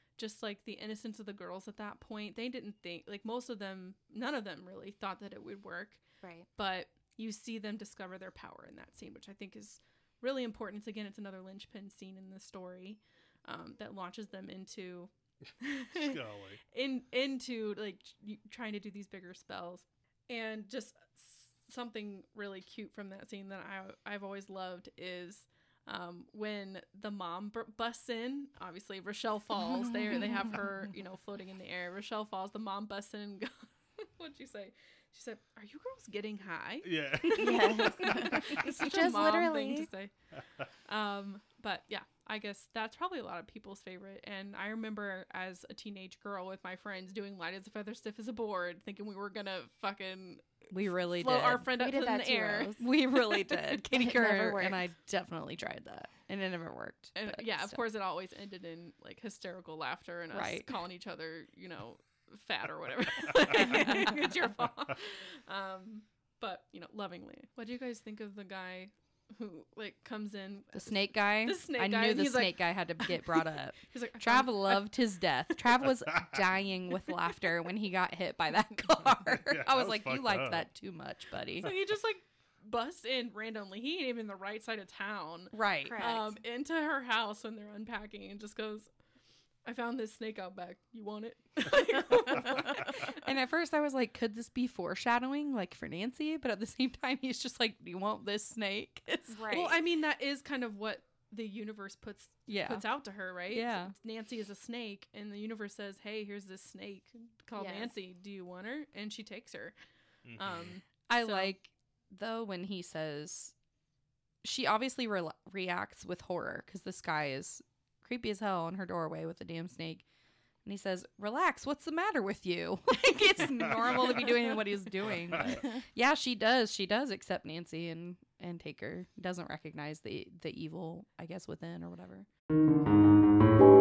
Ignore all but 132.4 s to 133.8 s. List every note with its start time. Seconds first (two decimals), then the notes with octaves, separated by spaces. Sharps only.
132.50 D#3
132.68 D3
132.86 G#2
133.04 G#2
133.23 G#2
133.40 A2
133.58 D4 G4 B4 D#5 G#5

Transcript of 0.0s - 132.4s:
just like the innocence of the girls at that point. They didn't think like most of them, none of them really thought that it would work Right. but you see them discover their power in that scene, which I think is really important. It's, again, it's another linchpin scene in the story um, that launches them into in into like trying to do these bigger spells, and just something really cute from that scene that I I've always loved is. Um, when the mom b- busts in, obviously Rochelle falls. They they have her, you know, floating in the air. Rochelle falls. The mom busts in. And go- What'd she say? She said, "Are you girls getting high?" Yeah. Yes. It's such Just a mom literally. thing to say. Um, but yeah, I guess that's probably a lot of people's favorite. And I remember as a teenage girl with my friends doing light as a feather, stiff as a board, thinking we were gonna fucking We really float did. our friend We up did in that the too, air. Rose. we really did. Katie Kerr and I definitely tried that, and it never worked. And but yeah, of course, it always ended in like hysterical laughter and us Right. calling each other, you know, fat or whatever. it's your fault. Um, but you know, lovingly. What do you guys think of the guy who like comes in? The snake guy. The snake I guy, knew the he's like- snake guy had to get brought up. He's like, I Trav found- loved his death. Trav was dying with laughter when he got hit by that car. Yeah, I was was like, you fucked liked up. that too much, buddy. So he just like busts in randomly. He ain't even the right side of town. Right. Um, into her house when they're unpacking and just goes, I found this snake out back. You want it? And at first I was like, could this be foreshadowing like for Nancy? But at the same time, he's just like, do you want this snake? It's Right. Well, I mean, that is kind of what the universe puts Yeah. puts out to her, right? Yeah. Nancy is a snake, and the universe says, "Hey, here's this snake called Yes. Nancy. Do you want her?" And she takes her. Um, I So- like though when he says she obviously re- reacts with horror because this guy is creepy as hell in her doorway with a damn snake. And he says, "Relax. What's the matter with you? like it's normal to be doing what he's doing." But yeah, she does. She does accept Nancy and and take her. Doesn't recognize the the evil, I guess, within or whatever.